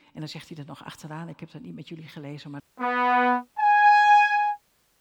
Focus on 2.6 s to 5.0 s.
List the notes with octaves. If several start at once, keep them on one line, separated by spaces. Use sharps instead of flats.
B3
G#5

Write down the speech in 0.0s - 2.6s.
En dan zegt hij er nog achteraan, ik heb dat niet met jullie gelezen, maar